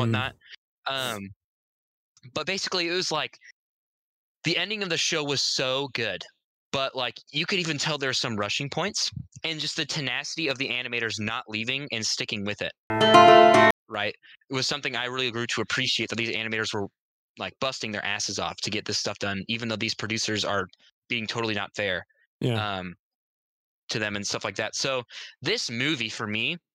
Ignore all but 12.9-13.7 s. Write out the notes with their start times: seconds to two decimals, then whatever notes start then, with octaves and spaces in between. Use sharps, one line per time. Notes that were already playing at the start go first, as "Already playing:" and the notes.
Already playing: A2
13.01 A3
13.14 F4
13.28 A3
13.54 A2 F#4